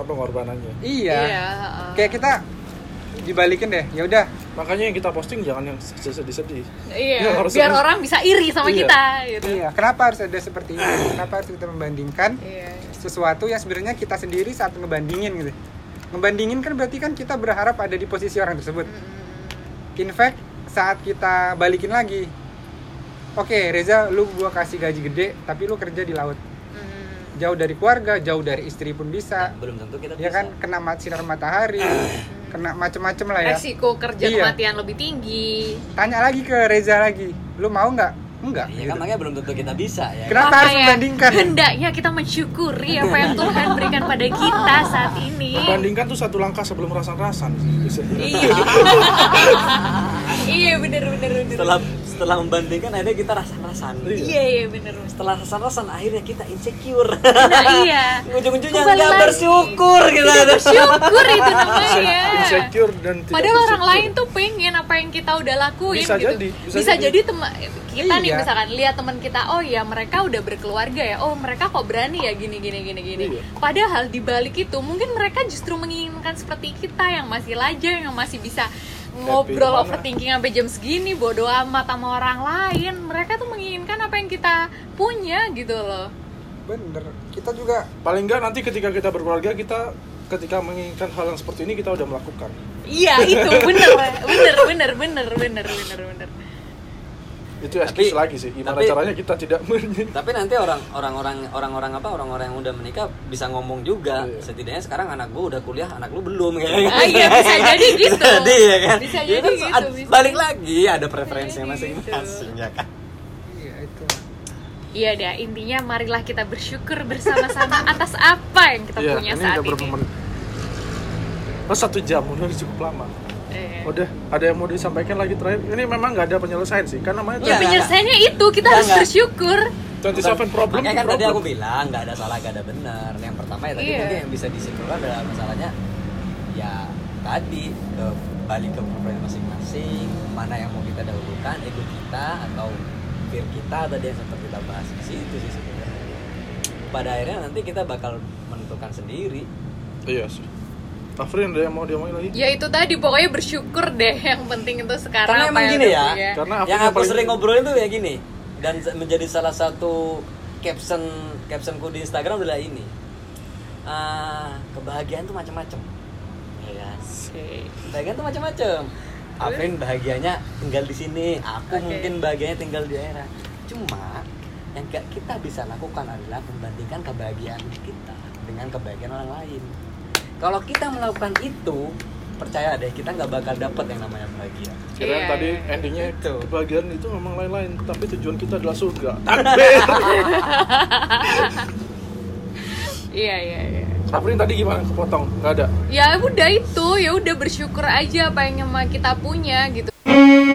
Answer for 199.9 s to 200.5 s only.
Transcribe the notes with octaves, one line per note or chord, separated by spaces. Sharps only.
C#4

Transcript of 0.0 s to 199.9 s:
pengorbanannya. Iya, iya heeh. kayak kita dibalikin deh. Ya udah. Makanya yang kita posting jangan yang sedih-sedih iya Ya, harus biar harus- orang bisa iri sama Iya. kita gitu. Iya kenapa harus ada seperti ini? Kenapa harus kita membandingkan iya sesuatu yang sebenarnya kita sendiri saat ngebandingin gitu? Ngebandingin kan berarti kan kita berharap ada di posisi orang tersebut. In fact saat kita balikin lagi oke Reza lu gua kasih gaji gede tapi lu kerja di laut. Jauh dari keluarga jauh dari istri pun bisa. Belum tentu kita ya bisa. kan kena mat sinar matahari kena macem-macem lah ya. Resiko kerja Iya. kematian lebih tinggi. Tanya lagi ke Reza lagi. Lu mau nggak? Enggak Iya gitu. kan makanya belum tentu kita bisa ya. Kenapa Makanya harus membandingkan? hendaknya kita mensyukuri apa yang Tuhan berikan pada kita saat ini. Bandingkan tuh satu langkah sebelum rasan-rasan iya. Iya bener bener bener. Setelah setelah membandingkan akhirnya kita rasa-rasan. iya iya bener Setelah rasa-rasan akhirnya kita insecure. nah iya Ujung-ujungnya nggak bersyukur gitu. tidak bersyukur itu namanya insecure dan tidak Padahal orang bersyukur. lain tuh pengen apa yang kita udah lakuin Bisa gitu. jadi, bisa, bisa jadi, jadi. teman kita nih Iya. misalkan lihat teman kita, oh ya mereka udah berkeluarga ya, oh mereka kok berani ya gini gini gini gini. Iya. Padahal di balik itu mungkin mereka justru menginginkan seperti kita yang masih lajang, yang masih bisa ngobrol overthinking sampai jam segini, bodoh amat sama orang lain. Mereka tuh menginginkan apa yang kita punya gitu loh. bener kita juga paling nggak nanti ketika kita berkeluarga kita ketika menginginkan hal yang seperti ini kita udah melakukan Iya itu bener, bener, bener, bener, bener, bener, bener. Itu excuse Tapi- lagi sih gimana tapi- caranya kita tidak Tapi nanti orang orang-orang orang-orang apa orang-orang yang udah menikah bisa ngomong juga. Iya. Setidaknya sekarang anak gua udah kuliah, anak lu belum kayaknya. Ah, iya, bisa jadi gitu. Jadi ya kan. Bisa Jadi jadi kan gitu, ad- bisa. Balik lagi ada preferensinya Bisa jadi masing-masing ya kan. iya itu Iya dah, intinya marilah kita bersyukur bersama-sama atas apa yang kita Iya, punya ini saat udah berapa ini. menit oh satu jam udah cukup lama Eh. udah ada yang mau disampaikan lagi terakhir ini memang nggak ada penyelesaian sih kan namanya Ya Iya, penyelesaiannya itu kita Enggak, harus enggak. bersyukur. 27 problem Makanya kan tadi problem. aku bilang nggak ada salah, nggak ada benar. Yang pertama ya tadi Iya. mungkin yang bisa disimpulkan adalah masalahnya ya tadi ke balik ke preferensi masing-masing, mana yang mau kita dahulukan, ego kita atau fear kita tadi yang sempat kita bahas di situ sih sebenarnya. Pada akhirnya nanti kita bakal menentukan sendiri. iya sih Afrin ada yang mau diomongin lagi. Ya itu tadi pokoknya bersyukur deh yang penting itu sekarang Karena emang gini ya. Karena yang yang aku paling- sering ngobrolin tuh ya gini dan menjadi salah satu caption captionku di Instagram adalah ini. Ah, kebahagiaan tuh macam-macam. Ya Oke. bahagia tuh macam-macam. Afin bahagianya tinggal di sini aku Oke. mungkin bahagianya tinggal di daerah. Cuma yang gak kita bisa lakukan adalah membandingkan kebahagiaan kita dengan kebahagiaan orang lain kalau kita melakukan itu percaya deh kita nggak bakal dapat yang namanya bahagia Kirain Iya. tadi endingnya Itu. kebahagiaan itu memang lain-lain, tapi tujuan kita adalah surga. Takbir. Iya iya iya. Afrin tadi gimana kepotong? Gak ada. Ya udah itu, ya udah bersyukur aja apa yang kita punya gitu